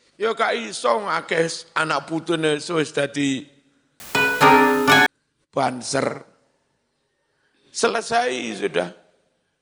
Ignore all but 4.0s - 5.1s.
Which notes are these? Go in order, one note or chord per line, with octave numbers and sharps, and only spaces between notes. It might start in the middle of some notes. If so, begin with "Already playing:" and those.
B4
C4 D4 G#4 A#4
D4 F#5 G#5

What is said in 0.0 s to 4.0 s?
Ya gak iso akeh anak putune wis dadi